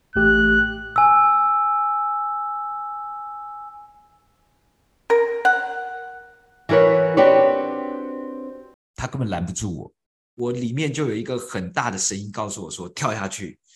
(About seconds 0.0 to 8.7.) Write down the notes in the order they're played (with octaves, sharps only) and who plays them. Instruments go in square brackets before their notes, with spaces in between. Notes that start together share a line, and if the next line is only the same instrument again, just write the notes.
[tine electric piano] A1 A3 G4 [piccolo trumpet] F#6
[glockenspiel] G#5 E6
[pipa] A#4
F#5
[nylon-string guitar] E3 F#4 A#4 B4 C#5
C4 D4 F#4 G4 B4 C#5